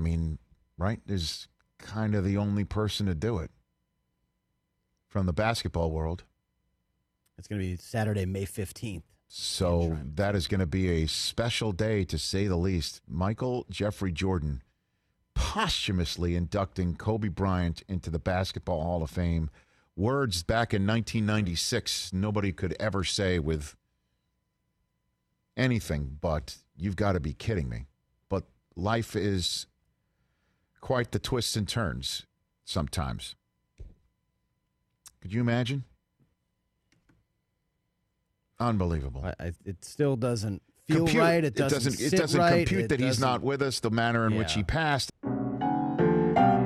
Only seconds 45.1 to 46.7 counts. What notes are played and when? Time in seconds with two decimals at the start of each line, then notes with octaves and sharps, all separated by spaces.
45.23 C2 B2 G#3 C#4
45.61 F#1 F#2 D#3 F#5 G#5
45.99 D#2 D3 F3 A3
46.36 C2 B2 G3 F5 G5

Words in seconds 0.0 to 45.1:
mean, right? There's kind of the only person to do it from the basketball world. It's going to be Saturday, May fifteenth. So that is going to be a special day to say the least. Michael Jeffrey Jordan posthumously inducting Kobe Bryant into the Basketball Hall of Fame. Words back in 1996 nobody could ever say with anything but you've got to be kidding me. But life is quite the twists and turns sometimes. Could you imagine? Unbelievable. I, I, it still doesn't feel Compute. right. It doesn't. it sit doesn't right. compute It that he's not doesn't- with us. The manner in which he passed,